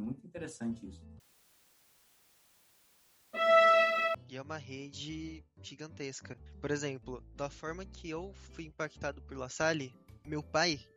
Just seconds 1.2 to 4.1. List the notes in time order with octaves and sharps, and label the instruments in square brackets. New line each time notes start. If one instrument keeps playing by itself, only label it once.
[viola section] E5